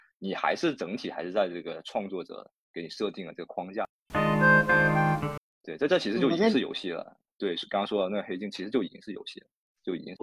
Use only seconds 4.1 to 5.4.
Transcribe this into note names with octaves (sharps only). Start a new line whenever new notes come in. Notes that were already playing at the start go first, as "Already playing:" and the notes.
D#3 G#3 D4 F4 D#5
C5
D#3 G#3 D4 F4 C5
G5
D3